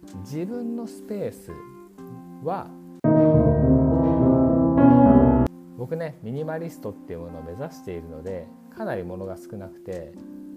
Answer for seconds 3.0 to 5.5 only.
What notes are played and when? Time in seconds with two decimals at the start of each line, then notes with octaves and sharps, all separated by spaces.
3.04 D#3 D#4
3.34 D2
3.62 C3
3.91 E3
4.20 C3
4.48 E3
4.77 B2 C#4
5.06 C2